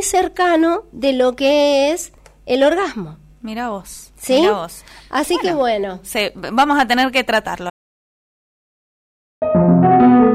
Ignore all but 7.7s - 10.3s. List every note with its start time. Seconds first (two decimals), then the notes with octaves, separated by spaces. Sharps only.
9.42 D#5
9.54 F3
9.68 C3
9.83 F#4
10.00 B3
10.19 A3